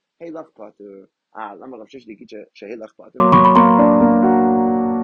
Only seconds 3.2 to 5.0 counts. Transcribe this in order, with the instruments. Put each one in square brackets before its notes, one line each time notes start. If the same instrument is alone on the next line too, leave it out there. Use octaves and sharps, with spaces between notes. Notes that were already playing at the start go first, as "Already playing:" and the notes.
Already playing: [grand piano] F#3 A#3 [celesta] C6 D6
[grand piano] F#3 [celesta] B5 C#6
[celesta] B5
[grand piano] A#3 [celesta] A#5 C6
[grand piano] D4
A#3
F#4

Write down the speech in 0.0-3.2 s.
הילך פטר. אה, למה רב ששת יגיד שהילך פטר?